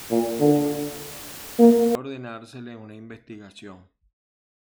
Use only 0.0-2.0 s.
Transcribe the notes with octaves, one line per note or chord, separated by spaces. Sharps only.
A#2
D3
A#3